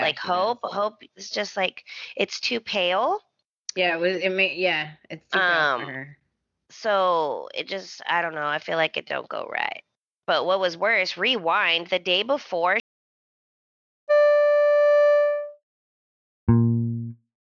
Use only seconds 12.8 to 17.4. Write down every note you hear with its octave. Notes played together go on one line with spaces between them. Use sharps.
D5
A#2